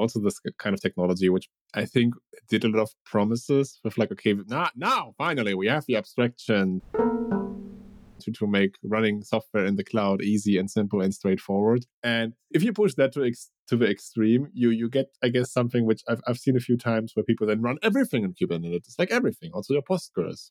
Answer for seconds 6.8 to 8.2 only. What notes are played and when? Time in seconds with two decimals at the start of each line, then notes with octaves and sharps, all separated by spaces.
6.94 A4
6.99 A#3 B3 A#4
7.31 G3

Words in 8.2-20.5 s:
to to make running software in the cloud easy and simple and straightforward and if you push that to ex- to the extreme you you get I guess something which I've I've seen a few times where people then run everything in Kubernetes like everything also your Postgres